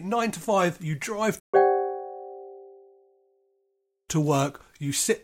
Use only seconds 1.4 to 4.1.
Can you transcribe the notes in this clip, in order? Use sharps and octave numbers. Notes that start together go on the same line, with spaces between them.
G4 C5 D5 F#5 G5